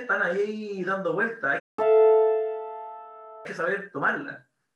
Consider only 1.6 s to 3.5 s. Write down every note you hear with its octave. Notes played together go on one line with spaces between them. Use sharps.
A4 E5 F5